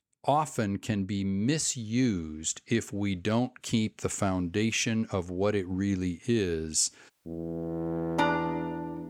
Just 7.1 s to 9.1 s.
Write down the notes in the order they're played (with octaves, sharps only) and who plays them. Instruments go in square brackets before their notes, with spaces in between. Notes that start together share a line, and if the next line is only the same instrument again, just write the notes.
[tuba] E2
[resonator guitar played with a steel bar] D4 A#5